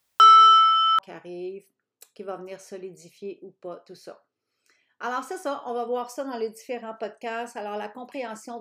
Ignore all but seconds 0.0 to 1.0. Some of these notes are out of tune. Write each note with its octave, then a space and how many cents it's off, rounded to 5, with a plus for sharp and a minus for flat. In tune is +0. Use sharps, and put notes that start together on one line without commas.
E6 +0